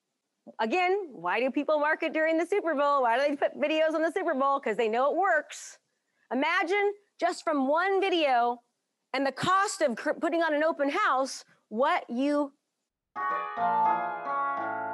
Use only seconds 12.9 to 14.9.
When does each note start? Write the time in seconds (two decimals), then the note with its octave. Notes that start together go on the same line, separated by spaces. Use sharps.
13.16 F#4 G#4
13.30 G#4 B4 D5
13.57 A#2 F3 F4 A5
13.84 E3 F4 G#4
14.25 C#4
14.57 A2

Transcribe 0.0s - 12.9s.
again, why do people market during the Super Bowl? Why do they put videos on the Super Bowl? Because they know it works. Imagine just from one video and the cost of putting on an open house, what you,